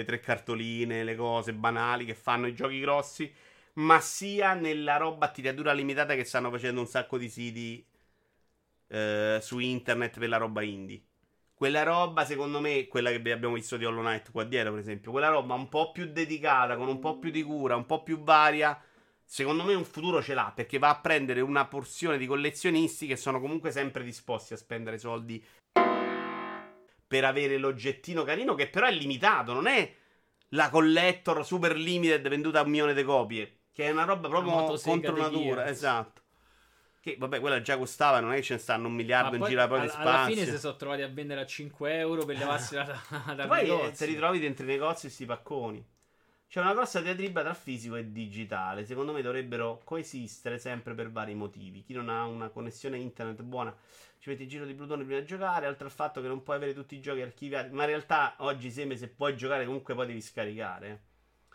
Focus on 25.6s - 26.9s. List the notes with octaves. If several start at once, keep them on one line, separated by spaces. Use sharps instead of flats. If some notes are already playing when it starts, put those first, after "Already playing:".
G#1 D#3 G3 A#3 B3 E4 F#4 F5